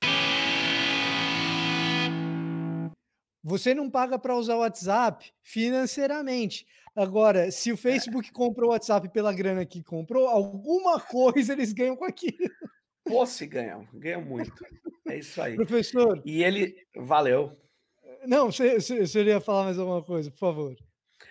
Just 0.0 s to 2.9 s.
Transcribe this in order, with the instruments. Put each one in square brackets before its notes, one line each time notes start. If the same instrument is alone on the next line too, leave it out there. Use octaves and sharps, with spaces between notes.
[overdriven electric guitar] E3 C#4 [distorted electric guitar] B3 G4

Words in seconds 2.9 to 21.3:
você não paga para usar o WhatsApp financeiramente. Agora, se o Facebook comprou o WhatsApp pela grana que comprou, alguma coisa eles ganham com aquilo. Pô, se ganham, ganham muito. É isso aí. Professor. E ele. Valeu. Não, você, você ia falar mais alguma coisa, por favor.